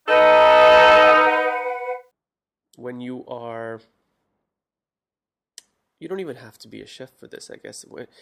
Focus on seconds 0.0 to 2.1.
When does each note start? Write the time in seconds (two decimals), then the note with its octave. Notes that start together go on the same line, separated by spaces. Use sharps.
0.08 D#4 A4 B4 F#5